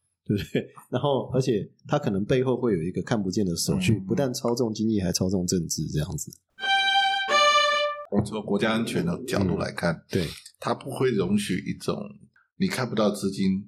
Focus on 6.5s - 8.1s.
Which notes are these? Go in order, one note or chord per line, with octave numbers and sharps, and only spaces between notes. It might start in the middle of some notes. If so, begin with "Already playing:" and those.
G5
D5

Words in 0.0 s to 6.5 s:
对不对？然后，而且他可能背后会有一个看不见的手去，嗯不但操纵经济，还操纵政治，这样子。